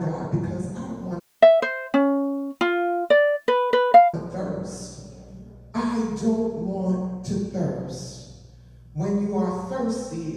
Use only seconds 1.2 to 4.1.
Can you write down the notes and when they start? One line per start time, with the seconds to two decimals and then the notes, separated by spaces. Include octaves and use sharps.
1.42 E5
1.62 C5
1.94 C#4
2.61 F4
3.10 D5
3.48 B4
3.73 B4
3.94 F5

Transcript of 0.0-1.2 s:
God, because I don't want